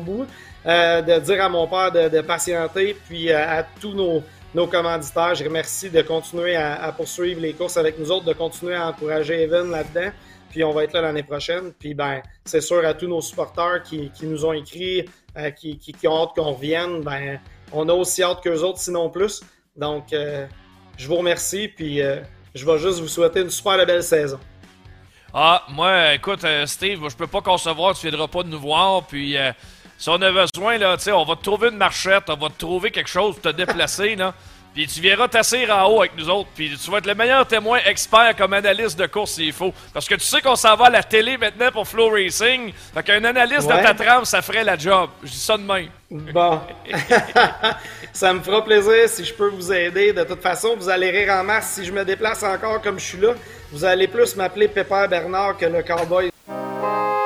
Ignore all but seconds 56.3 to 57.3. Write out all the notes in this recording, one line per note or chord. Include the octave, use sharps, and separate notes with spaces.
C3 G3 C4 D#4
G#4 C5